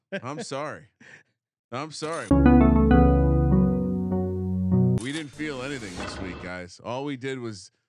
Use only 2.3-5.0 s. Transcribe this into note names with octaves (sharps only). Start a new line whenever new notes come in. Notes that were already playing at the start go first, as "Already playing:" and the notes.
C#2 C#3 E3 C#4
B3
A3
A3
C#2 C#3 E3 B3
F#2 F#3
F#2 F#3
B2 F#3